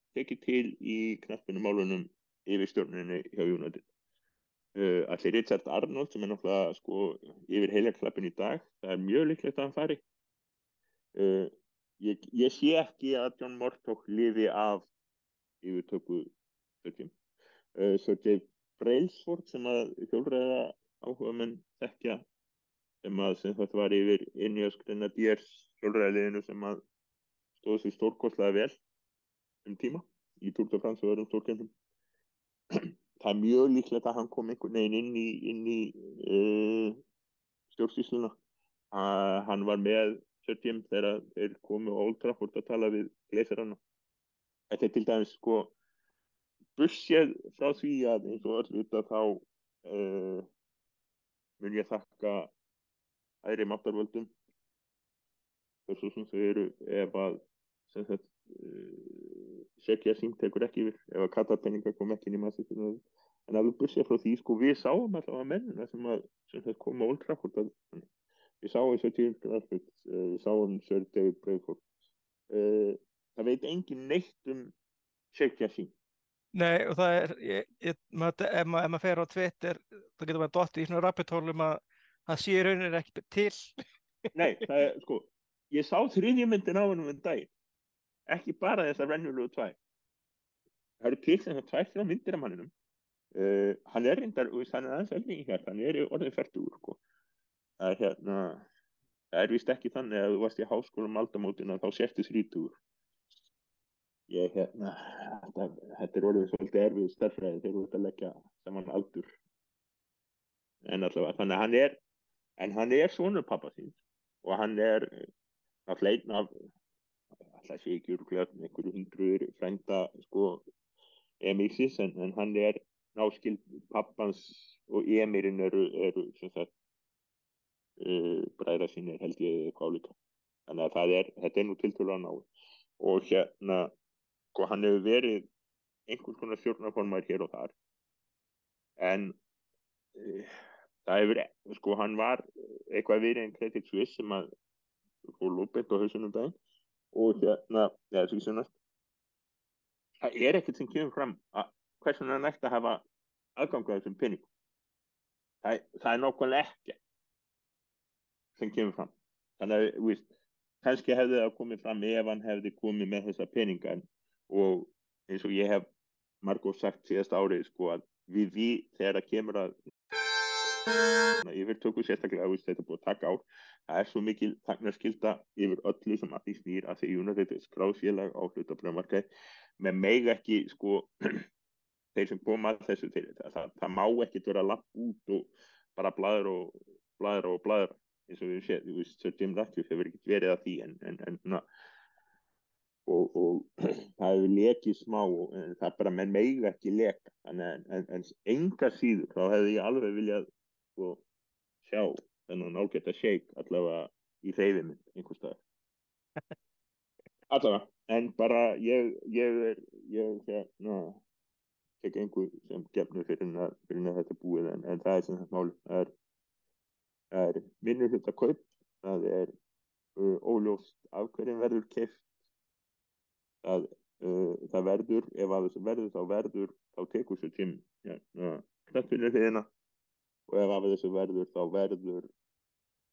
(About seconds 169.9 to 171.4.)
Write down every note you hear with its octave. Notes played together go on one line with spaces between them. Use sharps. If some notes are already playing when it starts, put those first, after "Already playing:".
A4 C5 G5
A3 A4 A#4 C5 G#5 G6